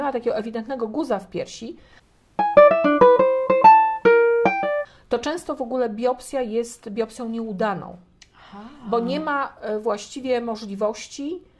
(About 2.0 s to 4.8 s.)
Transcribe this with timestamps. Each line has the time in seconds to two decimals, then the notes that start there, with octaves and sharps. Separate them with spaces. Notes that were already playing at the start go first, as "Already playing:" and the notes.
2.39 G#5
2.57 D5
2.71 E5
2.84 D4
3.01 B4
3.19 C5
3.50 C5
3.64 A5
4.05 A#4
4.45 G5
4.63 D5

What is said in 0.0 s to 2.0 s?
ma takiego ewidentnego guza w piersi,